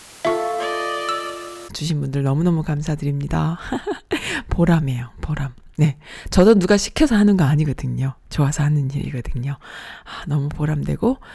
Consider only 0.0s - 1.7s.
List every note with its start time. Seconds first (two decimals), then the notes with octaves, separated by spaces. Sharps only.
0.25 F4 A4 A#4 E5 C#6
0.59 D5 D#5
1.09 E6